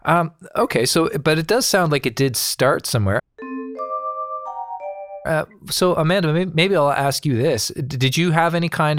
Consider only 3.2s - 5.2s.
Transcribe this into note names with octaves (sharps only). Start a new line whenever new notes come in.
C4 A4
C5 D#5 D6
F#5 G5 A#5
D5 G5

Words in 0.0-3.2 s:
Um, okay, so but it does sound like it did start somewhere.